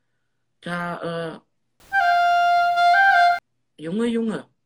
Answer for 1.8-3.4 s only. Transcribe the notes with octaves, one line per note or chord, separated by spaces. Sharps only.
G5
F5
F5
G5
F5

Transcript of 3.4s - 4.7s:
äh, Junge, Junge,